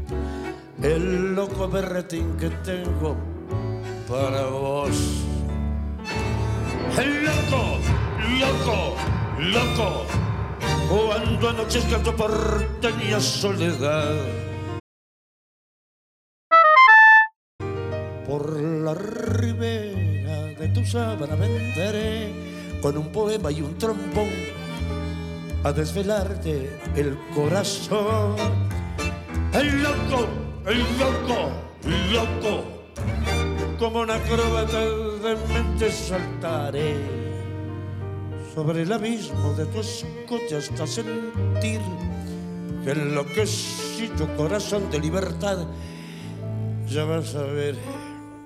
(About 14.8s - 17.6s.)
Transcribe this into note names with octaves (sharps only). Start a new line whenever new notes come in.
E5
D#5
C6
A5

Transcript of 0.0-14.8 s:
el loco berretín que tengo para vos. Loco, loco, loco. Cuando anochezca tu porteña soledad,